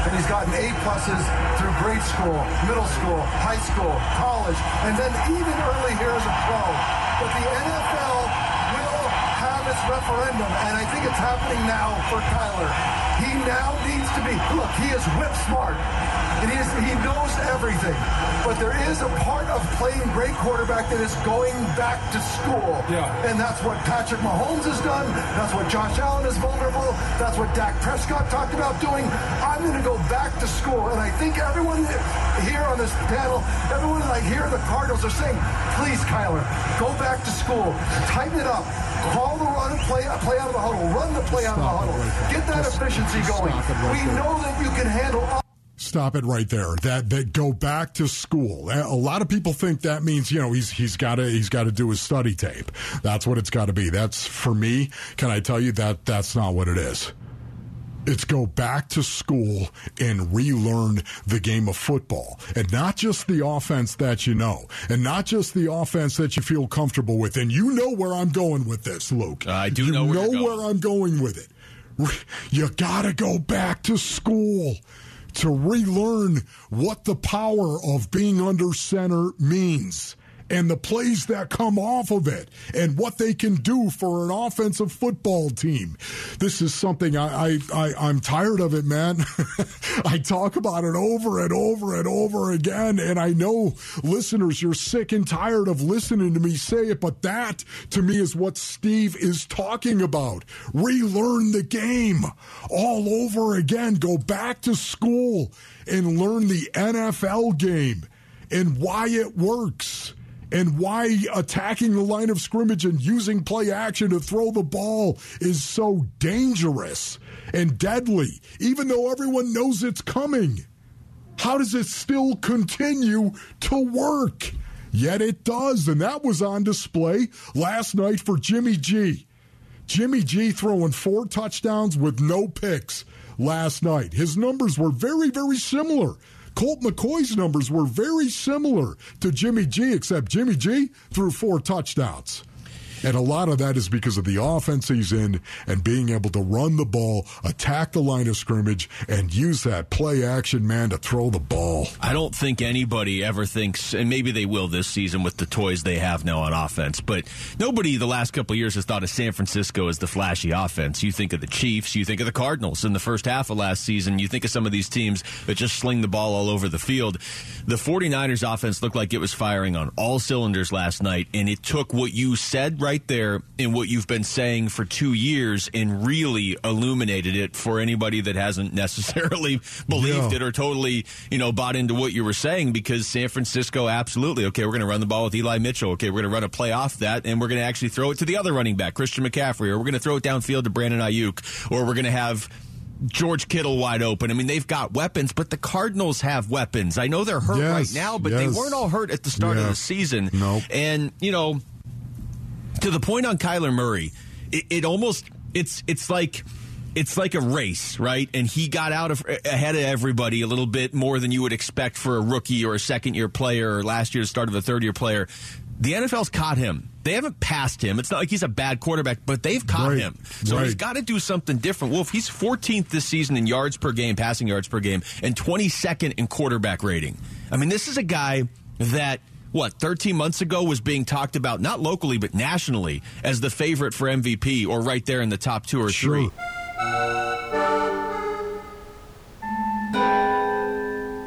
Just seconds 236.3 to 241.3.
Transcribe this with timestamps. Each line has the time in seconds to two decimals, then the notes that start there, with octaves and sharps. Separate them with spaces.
236.38 F5
236.78 A#2 F#5 E6
237.52 G3 D4 A4 D5
238.09 G#4
239.43 G#3 A3 A5
239.93 G#3 C4 G#4 B4 F#5 G5 B5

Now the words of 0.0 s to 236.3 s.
And he's gotten A pluses through grade school, middle school, high school, college, and then even early here as a pro. But the NFL its referendum, and I think it's happening now for Kyler. He now needs to be, look, he is whip smart. And he, is, he knows everything. But there is a part of playing great quarterback that is going back to school. Yeah. And that's what Patrick Mahomes has done. That's what Josh Allen is vulnerable. That's what Dak Prescott talked about doing. I'm going to go back to school. And I think everyone here on this panel, everyone like here in the Cardinals are saying, please, Kyler, go back to school. Tighten it up. Call the run play, play out of the huddle. Run the play out of the huddle. Get that just, efficiency going. Right we there. know that you can handle all Stop it right there. That that go back to school. A lot of people think that means you know he's he's got to he's got to do his study tape. That's what it's got to be. That's for me. Can I tell you that that's not what it is. It's go back to school and relearn the game of football. And not just the offense that you know, and not just the offense that you feel comfortable with. And you know where I'm going with this, Luke. Uh, I do you know where, know where I'm going with it. You got to go back to school to relearn what the power of being under center means and the plays that come off of it and what they can do for an offensive football team. This is something I, I, I am tired of it, man. I talk about it over and over and over again, and I know listeners, you're sick and tired of listening to me say it, but that to me is what Steve is talking about. Relearn the game all over again. Go back to school and learn the NFL game and why it works and why attacking the line of scrimmage and using play action to throw the ball is so dangerous and deadly, even though everyone knows it's coming. How does it still continue to work? Yet it does, and that was on display last night for Jimmy G. Jimmy G throwing four touchdowns with no picks last night. His numbers were very, very similar. Colt McCoy's numbers were very similar to Jimmy G, except Jimmy G threw four touchdowns. And a lot of that is because of the offense he's in and being able to run the ball, attack the line of scrimmage, and use that play action man to throw the ball. I don't think anybody ever thinks, and maybe they will this season with the toys they have now on offense, but nobody the last couple years has thought of San Francisco as the flashy offense. You think of the Chiefs, you think of the Cardinals in the first half of last season, you think of some of these teams that just sling the ball all over the field. The 49ers offense looked like it was firing on all cylinders last night, and it took what you said right there in what you've been saying for two years and really illuminated it for anybody that hasn't necessarily believed Yeah. it or totally, you know, bought into what you were saying because San Francisco absolutely, okay, we're going to run the ball with Eli Mitchell. Okay, we're going to run a play off that and we're going to actually throw it to the other running back, Christian McCaffrey, or we're going to throw it downfield to Brandon Aiyuk, or we're going to have George Kittle wide open. I mean, they've got weapons, but the Cardinals have weapons. I know they're hurt Yes, right now, but yes. they weren't all hurt at the start of the season. Nope. And, you know, to the point on Kyler Murray, it, it almost it's it's like it's like a race, right? And he got out of ahead of everybody a little bit more than you would expect for a rookie or a second year player or last year's start of a third year player. The NFL's caught him. They haven't passed him. It's not like he's a bad quarterback, but they've caught Right, him. So right. he's got to do something different. Wolf, he's 14th this season in yards per game, passing yards per game, and 22nd in quarterback rating. I mean, this is a guy that what 13 months ago was being talked about not locally but nationally as the favorite for MVP or right there in the top 2 or Sure.